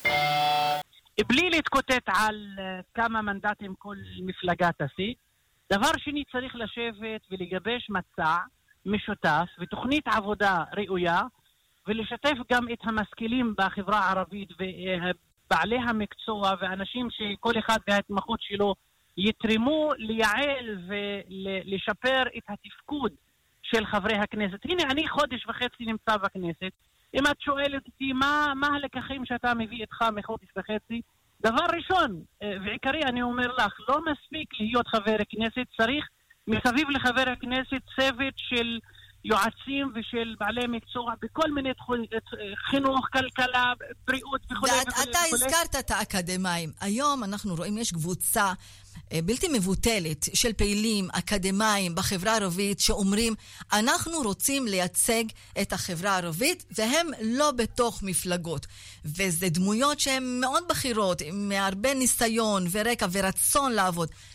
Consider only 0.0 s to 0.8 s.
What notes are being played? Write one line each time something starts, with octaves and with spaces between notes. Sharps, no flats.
D5 F#5 C7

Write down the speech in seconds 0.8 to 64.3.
בלי להתקוטט על אה, כמה מנדטים כל מפלגה תשיג. דבר שני, צריך לשבת ולגבש מצע משותף ותוכנית עבודה ראויה, ולשתף גם את המשכילים בחברה הערבית בעלי המקצוע ואנשים שכל אחד בהתמחות שלו יתרמו לייעל ולשפר את התפקוד של חברי הכנסת. הנה, אני חודש וחצי נמצא בכנסת. אם את שואלת אותי מה, מה הלקחים שאתה מביא איתך מחודש וחצי, דבר ראשון אה, ועיקרי אני אומר לך, לא מספיק להיות חבר כנסת, צריך מסביב לחבר הכנסת צוות של יועצים ושל בעלי מקצוע בכל מיני תחומים, חינוך, כלכלה, בריאות וכו'. ואתה הזכרת את האקדמאים. היום אנחנו רואים, יש קבוצה אה, בלתי מבוטלת של פעילים אקדמאים בחברה הערבית שאומרים, אנחנו רוצים לייצג את החברה הערבית, והם לא בתוך מפלגות. וזה דמויות שהן מאוד בכירות, עם הרבה ניסיון ורקע ורצון לעבוד.